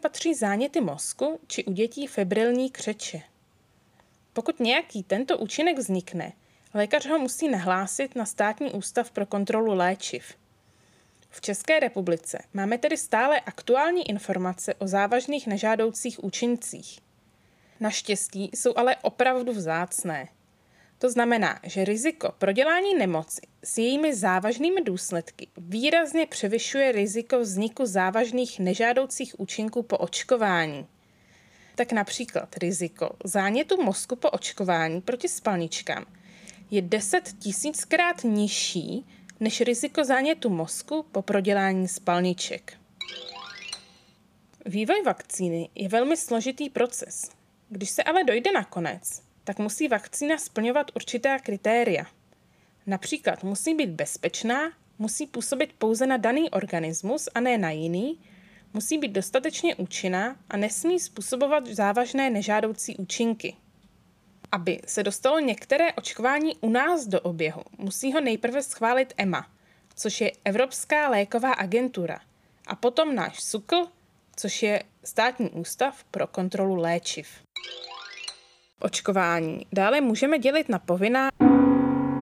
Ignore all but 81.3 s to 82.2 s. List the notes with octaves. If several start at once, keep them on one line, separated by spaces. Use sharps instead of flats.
F#1 F#2 C#3 B3